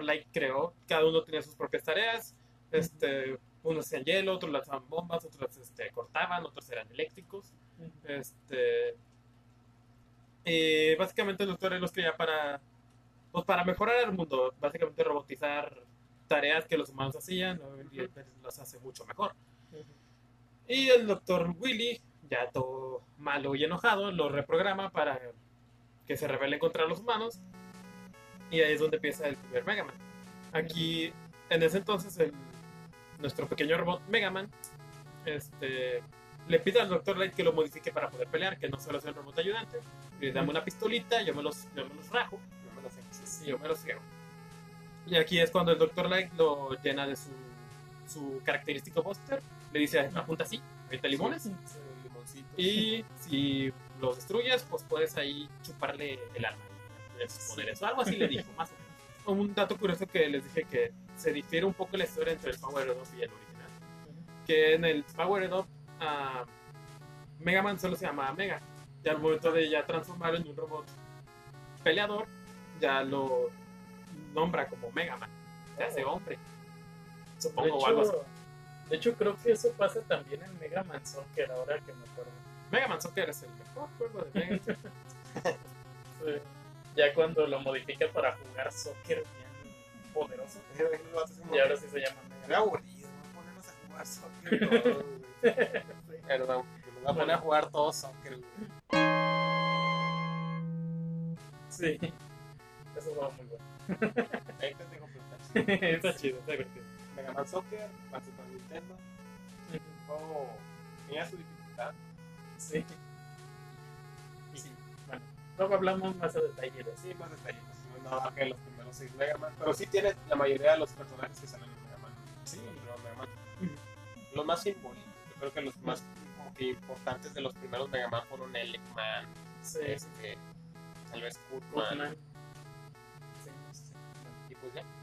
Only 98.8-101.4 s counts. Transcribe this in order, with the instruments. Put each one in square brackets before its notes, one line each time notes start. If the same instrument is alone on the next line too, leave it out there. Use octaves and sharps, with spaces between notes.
[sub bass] E3 [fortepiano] D#4 [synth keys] C#5 G#5 [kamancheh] C6